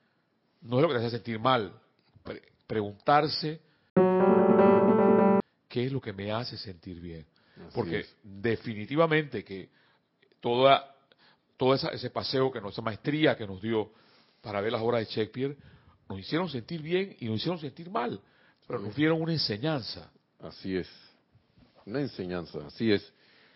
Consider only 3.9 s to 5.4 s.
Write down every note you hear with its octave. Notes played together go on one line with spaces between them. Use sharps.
F#3
G3
A3
G3
A3
G3
A3
G3
A3
G3
A3
G3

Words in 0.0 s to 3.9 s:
No es lo que te hace sentir mal preguntarse